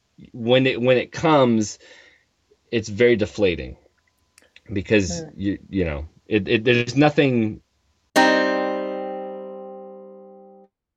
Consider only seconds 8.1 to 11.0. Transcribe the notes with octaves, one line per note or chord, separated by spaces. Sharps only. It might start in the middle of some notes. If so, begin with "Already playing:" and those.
G3 C4 D#4